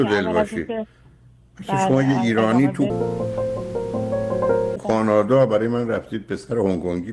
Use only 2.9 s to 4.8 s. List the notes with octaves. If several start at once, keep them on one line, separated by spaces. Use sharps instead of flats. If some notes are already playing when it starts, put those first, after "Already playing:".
Already playing: A#2 F3 F4 A4
A#4
A2 C5
C5
F#3 C5
A#4
A2 C5
C#5
F#3 C5
C5
A#4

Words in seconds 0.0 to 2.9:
دل باشی. شما یه ایرانی تو